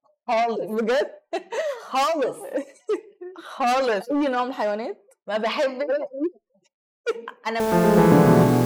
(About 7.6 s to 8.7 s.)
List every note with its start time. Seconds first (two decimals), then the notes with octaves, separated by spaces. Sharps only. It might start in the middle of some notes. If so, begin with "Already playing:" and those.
Already playing: A3
7.72 F3
7.84 G#3
7.98 E3
8.12 D3
8.25 B2